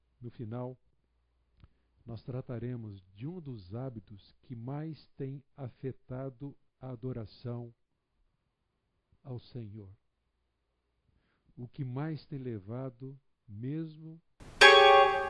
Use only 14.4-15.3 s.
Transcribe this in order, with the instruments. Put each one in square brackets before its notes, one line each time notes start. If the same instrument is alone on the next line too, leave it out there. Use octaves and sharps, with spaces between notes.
[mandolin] G4 G#4 C#5 C#6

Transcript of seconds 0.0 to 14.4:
no final, nós trataremos de um dos hábitos que mais tem afetado a adoração ao Senhor o que mais tem levado, mesmo